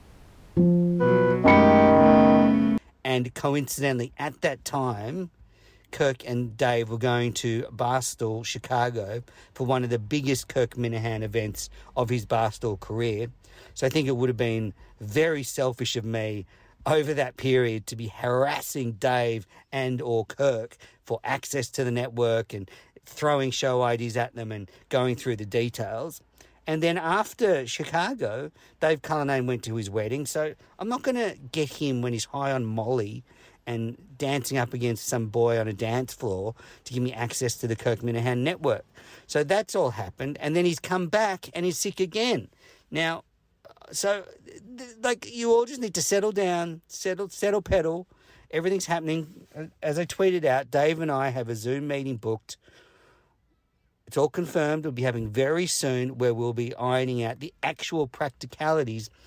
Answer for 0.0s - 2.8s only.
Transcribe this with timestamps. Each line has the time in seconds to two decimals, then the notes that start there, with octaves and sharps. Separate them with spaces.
0.57 F3
1.00 B2 F#3 B4
1.44 F#2 D#3 G#3 A3 G4 B5 C#7
1.95 C#3 A3 B3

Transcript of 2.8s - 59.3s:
and coincidentally, at that time, Kirk and Dave were going to Barstool, Chicago, for one of the biggest Kirk Minihane events of his Barstool career. So I think it would have been very selfish of me over that period to be harassing Dave and or Kirk for access to the network and throwing show ideas at them and going through the details. And then after Chicago, Dave Cullinane went to his wedding. So I'm not going to get him when he's high on Molly and dancing up against some boy on a dance floor to give me access to the Kirk Minihane network. So that's all happened. And then he's come back and he's sick again. Now, so like you all just need to settle down, settle, settle, pedal. Everything's happening. As I tweeted out, Dave and I have a Zoom meeting booked. It's all confirmed. We'll be having very soon where we'll be ironing out the actual practicalities